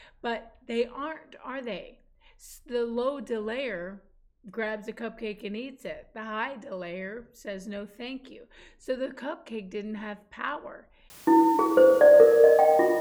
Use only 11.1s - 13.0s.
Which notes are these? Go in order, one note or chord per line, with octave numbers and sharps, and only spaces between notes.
E4
G#4
C5
D5
A#4
D#5
G5
F4